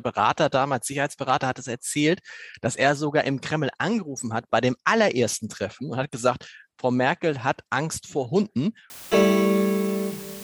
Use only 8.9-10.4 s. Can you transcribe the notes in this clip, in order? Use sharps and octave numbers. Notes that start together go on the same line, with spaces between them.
G3 A3 E4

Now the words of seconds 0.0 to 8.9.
Berater damals, Sicherheitsberater, hat es erzählt, dass er sogar im Kreml angerufen hat bei dem allerersten Treffen und hat gesagt, Frau Merkel hat Angst vor Hunden.